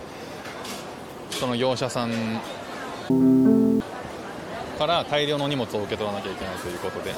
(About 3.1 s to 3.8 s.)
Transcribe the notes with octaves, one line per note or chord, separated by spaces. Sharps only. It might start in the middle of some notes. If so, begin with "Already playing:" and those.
Already playing: C3 E3
C3
A3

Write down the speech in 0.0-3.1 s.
その業者さん